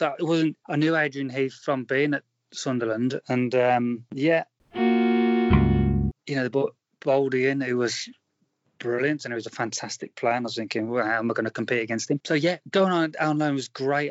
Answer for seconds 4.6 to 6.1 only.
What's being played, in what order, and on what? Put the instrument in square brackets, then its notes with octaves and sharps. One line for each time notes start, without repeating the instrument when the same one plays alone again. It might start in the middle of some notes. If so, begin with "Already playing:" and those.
[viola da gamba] A#3 F4 F#4
[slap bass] C#2 G2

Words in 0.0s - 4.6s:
It wasn't. I knew Adrian Heath from being at Sunderland, and um, yeah,